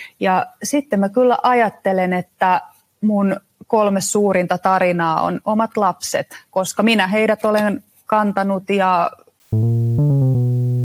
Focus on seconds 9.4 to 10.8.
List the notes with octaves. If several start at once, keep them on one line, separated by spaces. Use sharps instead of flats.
A2
A#2
D3
C#3
C3
B2